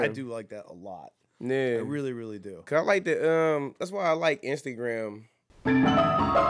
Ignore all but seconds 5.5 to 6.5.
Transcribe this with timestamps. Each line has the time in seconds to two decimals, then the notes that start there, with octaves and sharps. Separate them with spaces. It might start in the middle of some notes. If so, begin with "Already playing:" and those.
5.65 C3 A4 G#6 A6 D7
5.83 A1 G#2 D3 F#5 E6 F#7
5.97 E5 D#6
6.18 C#2 A#5 C#6
6.35 C#5 E5 F5 C6 D#6 E6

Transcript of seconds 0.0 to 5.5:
I do like that a lot. Yeah, I really, really do. Cause I like the um. That's why I like Instagram.